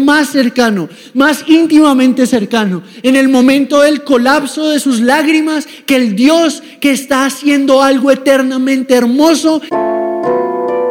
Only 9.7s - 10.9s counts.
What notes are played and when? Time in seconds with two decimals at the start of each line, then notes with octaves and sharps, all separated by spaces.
9.71 A3 C#4 F4 C#5
10.23 F#3 B3 F4
10.68 D5